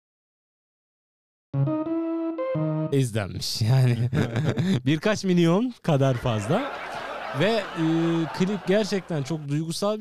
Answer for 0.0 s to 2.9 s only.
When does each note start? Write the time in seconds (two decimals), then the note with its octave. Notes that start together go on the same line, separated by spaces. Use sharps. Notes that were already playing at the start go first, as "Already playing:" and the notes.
1.54 C#3
1.67 D#4
1.86 E4
2.38 C5
2.55 D#3